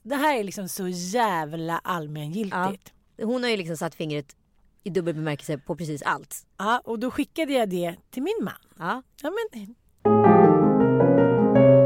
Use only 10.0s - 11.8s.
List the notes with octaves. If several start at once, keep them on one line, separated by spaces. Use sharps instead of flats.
A2 G#4
F3 G#3 G4
D#3 A4
G#3 C4
C3 A#4
F3 A#3 C#4 B4
B2 A#4
G#3 C4
C3 C#5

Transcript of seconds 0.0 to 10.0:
Det här är liksom så jävla allmängiltigt. Hon har ju liksom satt fingret i dubbel bemärkelse på precis allt. Ja, och då skickade jag det till min man. Ja. Ja, men,